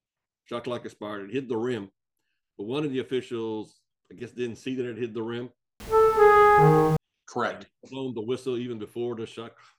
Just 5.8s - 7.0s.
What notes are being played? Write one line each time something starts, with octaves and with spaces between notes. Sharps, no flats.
A4
G#4
D#3